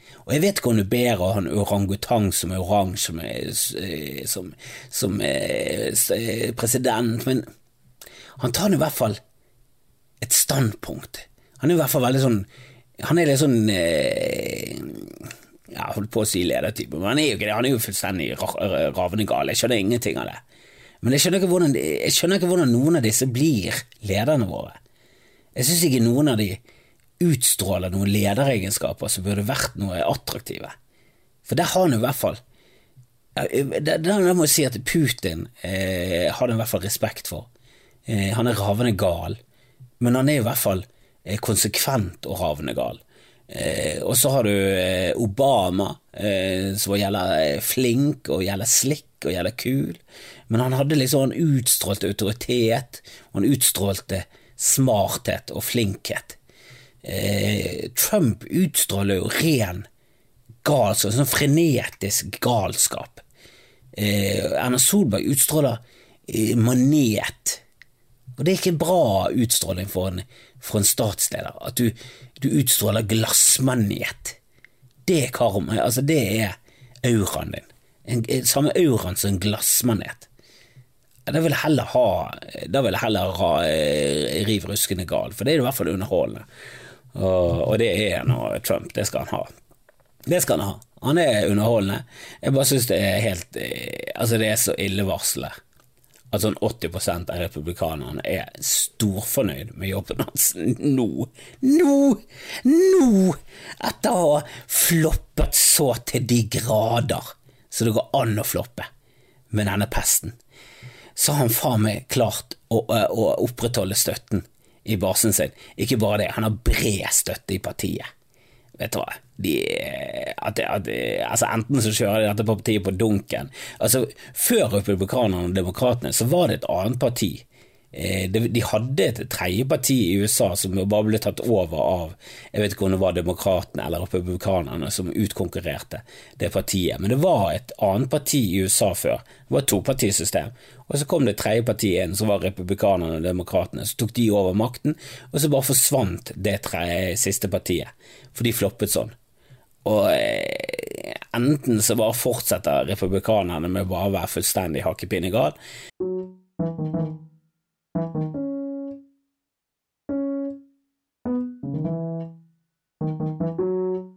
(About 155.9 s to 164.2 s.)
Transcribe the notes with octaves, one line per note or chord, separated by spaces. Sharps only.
F#3
E3
D#3
E3
D#3
E3
D#3
C#4
C#4
B3
C#3
D#3
E3
D#3
D#3
E3
F#3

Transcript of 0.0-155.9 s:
Og jeg vet ikke om du er bedre å ha en orangutang som er oransje som, er, som, som er president, men han tar i hvert fall et standpunkt. Han er i hvert fall veldig sånn Han er litt sånn eh, Ja, holdt på å si ledertype, men han er jo ikke det. Han er jo fullstendig ravende gal. Jeg skjønner ingenting av det. Men jeg skjønner, hvordan, jeg skjønner ikke hvordan noen av disse blir lederne våre. Jeg syns ikke noen av de utstråler noen lederegenskaper som burde vært noe attraktive. For der har han i hvert fall Der må jeg si at Putin eh, har han i hvert fall respekt for. Eh, han er ravende gal, men han er i hvert fall eh, konsekvent og ravende gal. Eh, og så har du eh, Obama, eh, som gjelder flink og gjelder slikk og jævla kul, men han hadde liksom Han utstrålte autoritet, og han utstrålte smarthet og flinkhet. Eh, Trump utstråler jo ren galskap, sånn frenetisk galskap. Eh, Erna Solberg utstråler eh, manet. Og det er ikke bra utstråling for en, for en statsleder, at du, du utstråler glassmanet. Det altså det er auraen din en, samme auraen som en glassmanet. Da vil jeg heller ha Da vil jeg heller ha eh, riv ruskende gal, for det er i hvert fall underholdende. Og, og det er nå Trump. Det skal han ha. Det skal han ha. Han er underholdende. Jeg bare syns det er helt eh, Altså, det er så illevarslende at sånn 80% av republikanerne er storfornøyd med jobben hans nå. Nå! Nå! Etter å ha floppet så til de grader så det går an å floppe med denne pesten, så har han faen meg klart å, å opprettholde støtten i basen sin. Ikke bare det, han har bred støtte i partiet. Vet du hva, de, at, at, altså Enten så kjører de dette partiet på dunken altså Før republikanerne og demokratene så var det et annet parti de hadde et tredje parti i USA som bare ble tatt over av jeg vet ikke om det var demokratene eller republikanerne som utkonkurrerte det partiet, men det var et annet parti i USA før. Det var et topartisystem. Og så kom det et tredje parti inn, som var republikanerne og demokratene. Så tok de over makten, og så bare forsvant det tredje, siste partiet, for de floppet sånn. Og eh, enten så bare fortsetter republikanerne med bare å være fullstendig hakkepinnegal,